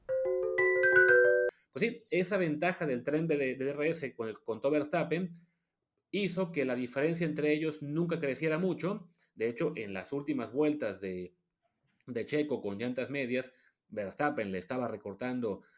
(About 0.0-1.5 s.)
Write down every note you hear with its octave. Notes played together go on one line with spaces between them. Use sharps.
C5
F#4
A4
F#4 B6
C5
G6
F#4 F#6
B4 G6
D5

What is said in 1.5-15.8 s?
pues sí, esa ventaja del tren de, DRS con, el, con todo Verstappen hizo que la diferencia entre ellos nunca creciera mucho. De hecho, en las últimas vueltas de, de Checo con llantas medias, Verstappen le estaba recortando